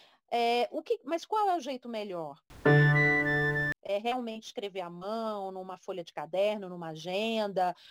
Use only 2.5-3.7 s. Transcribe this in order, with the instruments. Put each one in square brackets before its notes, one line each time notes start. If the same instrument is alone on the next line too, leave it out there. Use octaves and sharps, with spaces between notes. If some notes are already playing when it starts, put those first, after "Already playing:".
[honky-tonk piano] D3 [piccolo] A6
[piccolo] B6
A6
A6